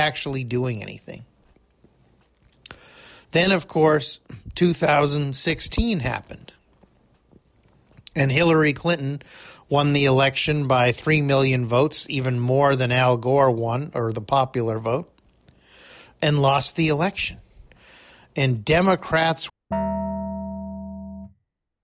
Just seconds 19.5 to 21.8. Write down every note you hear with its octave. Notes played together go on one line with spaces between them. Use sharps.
D#2 G3 E5 A#5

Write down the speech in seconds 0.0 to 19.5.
actually doing anything. Then, of course, 2016 happened. And Hillary Clinton won the election by 3 million votes, even more than Al Gore won, or the popular vote, and lost the election. And Democrats